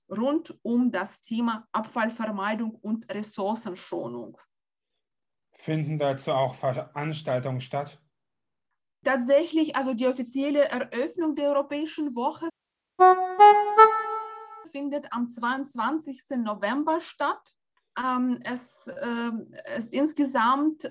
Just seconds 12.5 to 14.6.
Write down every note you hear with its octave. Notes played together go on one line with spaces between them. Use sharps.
F#4
G#4
A4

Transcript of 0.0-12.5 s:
rund um das Thema Abfallvermeidung und Ressourcenschonung. Finden dazu auch Veranstaltungen statt? Tatsächlich, also die offizielle Eröffnung der Europäischen Woche